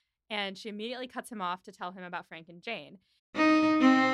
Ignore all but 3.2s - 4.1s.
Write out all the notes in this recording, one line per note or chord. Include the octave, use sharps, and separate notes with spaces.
D#4
C4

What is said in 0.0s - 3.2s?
And she immediately cuts him off to tell him about Frank and Jane.